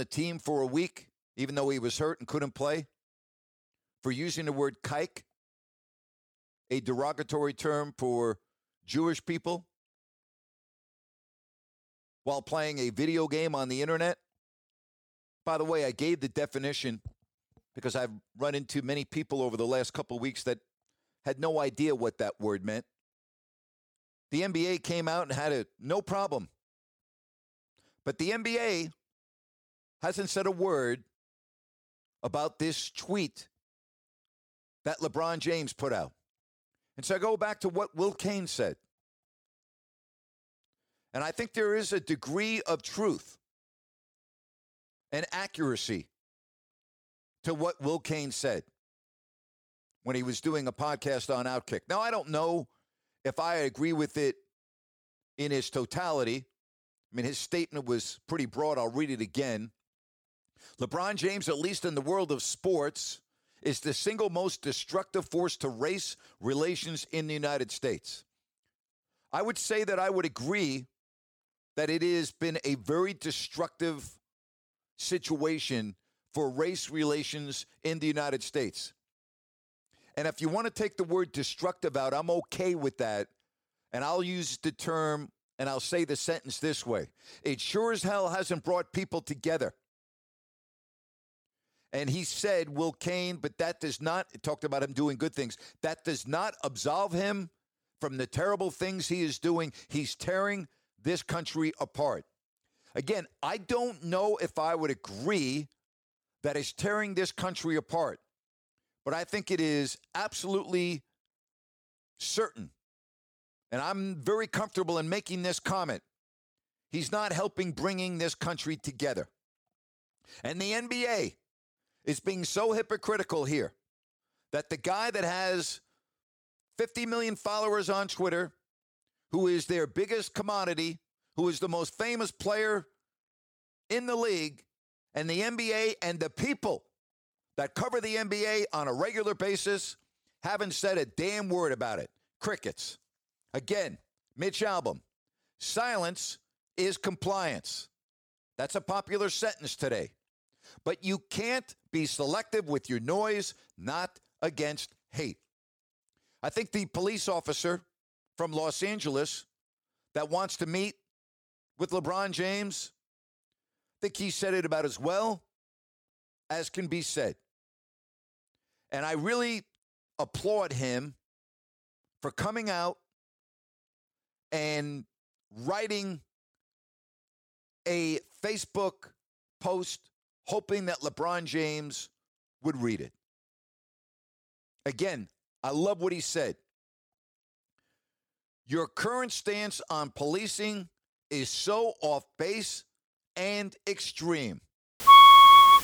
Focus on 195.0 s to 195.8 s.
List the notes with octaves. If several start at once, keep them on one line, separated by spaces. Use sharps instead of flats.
C#6